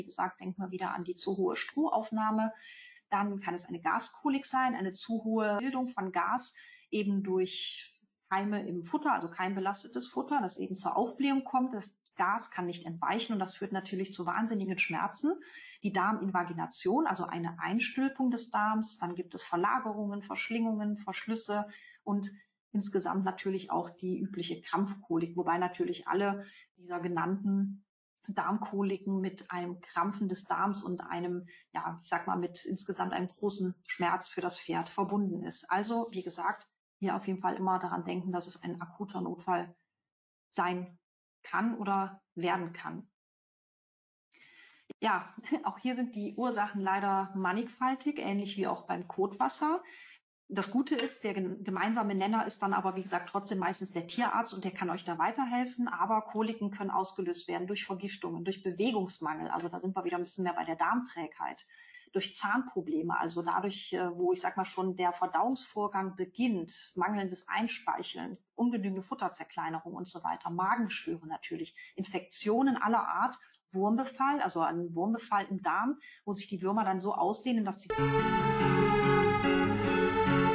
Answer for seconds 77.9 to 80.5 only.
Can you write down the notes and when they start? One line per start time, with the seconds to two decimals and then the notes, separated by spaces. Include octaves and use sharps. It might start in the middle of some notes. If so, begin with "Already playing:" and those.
Already playing: A4
77.98 C#3
78.19 F#3 A3
78.39 C#2 G#4
78.60 C#3 F#3
78.81 C#2
79.02 C#3 F#3
79.22 G#2
79.43 F#3 C#4 F#4
79.63 G#2 A4
79.84 F#3 C#4 F#4
80.05 F#2
80.26 C#3 F#3 C#4